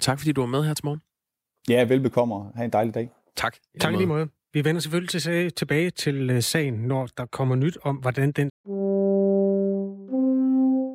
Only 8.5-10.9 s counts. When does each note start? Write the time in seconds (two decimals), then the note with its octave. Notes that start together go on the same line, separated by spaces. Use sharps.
8.67 G3
10.10 C4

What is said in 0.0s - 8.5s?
Tak fordi du var med her til morgen. Ja, velbekomme. Ha' en dejlig dag. Tak. Tak lige måde. Vi vender selvfølgelig til, tilbage til uh, sagen, når der kommer nyt om, hvordan den